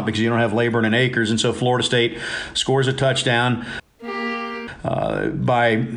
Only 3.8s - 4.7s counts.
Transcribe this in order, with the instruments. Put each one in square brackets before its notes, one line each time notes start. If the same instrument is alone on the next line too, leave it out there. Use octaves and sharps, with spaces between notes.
[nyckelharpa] A#3 G4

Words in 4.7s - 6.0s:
uh, by